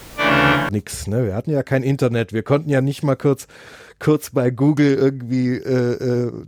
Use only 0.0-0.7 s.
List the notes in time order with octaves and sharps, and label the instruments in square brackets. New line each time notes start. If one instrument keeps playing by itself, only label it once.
[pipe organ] D2 C#3 E3 A3 D4 D5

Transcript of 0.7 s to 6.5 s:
nichts, ne? Wir hatten ja kein Internet, wir konnten ja nicht mal kurz kurz bei Google irgendwie äh, äh,